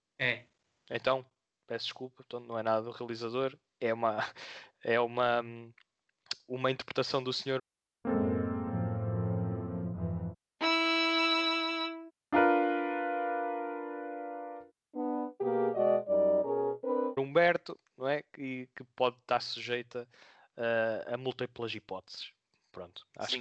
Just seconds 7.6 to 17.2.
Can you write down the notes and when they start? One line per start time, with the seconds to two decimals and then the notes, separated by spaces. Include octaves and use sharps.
8.05 F#2 A2 G#3 A#3 C4 A4
8.63 F#2 A2 F3
9.93 F2 G#2 E3
10.60 E4 E6
12.32 D4 F4 A#4 B4
14.95 B3 D4
15.41 B2 A#3 G4 G#4
15.74 B2 G#3 F#4 D5 D#5
16.08 F#2 G3 D#4 D5
16.44 B2 C#4 G#4 A#4
16.84 C4 D4 A#4 B4